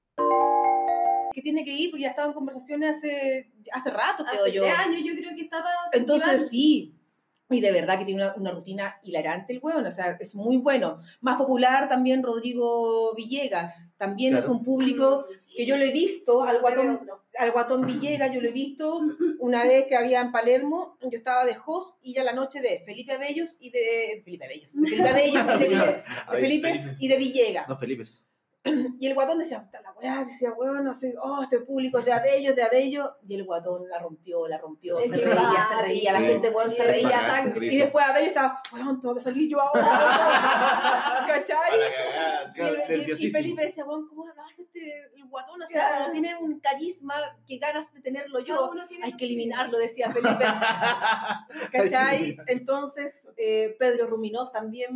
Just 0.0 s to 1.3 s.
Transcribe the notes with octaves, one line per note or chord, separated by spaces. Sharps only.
D4 F4 A#4 D5 C6
G5
G#5
G5
F5
G5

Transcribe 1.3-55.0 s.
que tiene que ir porque ya estaba en conversaciones hace, hace rato, creo Hace yo. tres años yo creo que estaba... Entonces sí, y de verdad que tiene una, una rutina hilarante el weón, o sea, es muy bueno. Más popular también Rodrigo Villegas, también es un público que yo lo he visto, al guatón, al guatón Villegas yo lo he visto una vez que había en Palermo, yo estaba de host y ya la noche de Felipe Abellos y de Felipe Abellos, de Felipe Abellos y de, Felipe y de Villegas. No, Felipe. Y el guatón decía, puta la weá, decía, weón, no sé, oh, este público es de Abello, de Abello. Y el guatón la rompió, la rompió, se reía, se reía, la gente, weón, se reía. Y después Abello estaba, weón, tengo que salir yo ahora. ¿Cachai? Y. Felipe decía, weón, ¿cómo lo hace este el guatón? O sea, Claro. como tiene un carisma que ganas de tenerlo yo. Hay que eliminarlo, decía Felipe. ¿Cachai? Entonces, eh, Pedro Ruminó también,